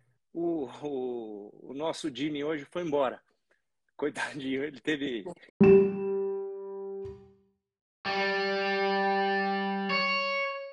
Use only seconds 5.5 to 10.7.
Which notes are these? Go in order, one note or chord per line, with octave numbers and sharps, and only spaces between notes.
G3 E7
G3
C#5